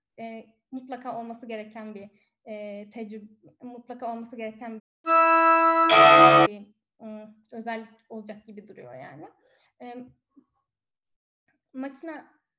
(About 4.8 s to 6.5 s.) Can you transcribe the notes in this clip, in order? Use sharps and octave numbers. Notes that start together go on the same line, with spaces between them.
E4 E6
E4 A4 D5 E5 F#5 D#6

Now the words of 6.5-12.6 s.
bir e, özellik olacak gibi duruyor yani. E, makine